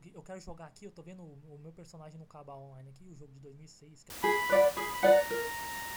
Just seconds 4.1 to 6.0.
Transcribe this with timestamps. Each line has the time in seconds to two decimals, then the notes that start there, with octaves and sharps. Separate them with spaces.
4.23 G#4 B5
4.49 B4 D5 F#5
4.77 G#4 B5
4.94 B5
5.03 B4 D5 F#5
5.12 A#5
5.30 A#4